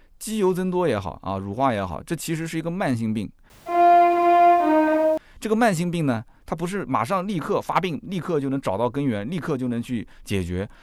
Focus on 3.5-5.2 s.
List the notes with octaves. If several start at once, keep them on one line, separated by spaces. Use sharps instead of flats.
F4
F4
D#4